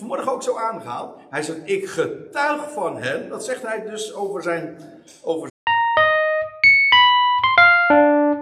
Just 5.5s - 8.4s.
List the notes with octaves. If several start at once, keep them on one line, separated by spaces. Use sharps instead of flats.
A#5
D#5
C#7
B5
C6
F5
D4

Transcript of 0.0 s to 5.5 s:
vanmorgen ook zo aangehaald. Hij zegt: Ik getuig van hem. Dat zegt hij dus over zijn, over